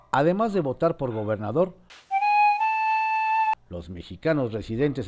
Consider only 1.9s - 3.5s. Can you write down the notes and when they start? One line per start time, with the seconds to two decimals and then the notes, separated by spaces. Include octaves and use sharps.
2.11 G5
2.20 G#5
2.59 A5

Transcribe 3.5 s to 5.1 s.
los mexicanos residentes